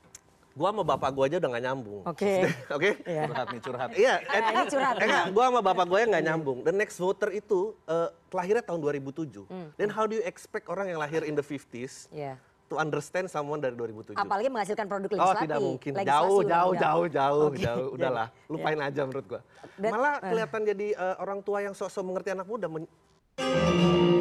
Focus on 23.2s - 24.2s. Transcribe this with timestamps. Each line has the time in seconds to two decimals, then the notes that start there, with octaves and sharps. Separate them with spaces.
23.38 C4 G4 G#4
23.53 E2 G#2
23.67 A#1 D6
23.78 D#3 F#3
23.93 A#1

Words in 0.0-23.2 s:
Gua sama bapak gua aja udah gak nyambung. Oke. Oke? Iya. Curhat nih curhat. Iya, Ah, ini curhat. Eh, enggak, gua sama bapak gua yang nggak nyambung. The next voter itu eh, lahirnya tahun 2007. Dan how do you expect orang yang lahir in the 50s Iya. To understand someone dari 2007? Apalagi menghasilkan produk Oh legislatif. tidak mungkin, jauh, jauh, jauh, jauh, Oke. jauh. Udahlah, Iya. lupain aja menurut gua. Dan- Malah kelihatan jadi eh, orang tua yang sok-sok mengerti anak muda, men-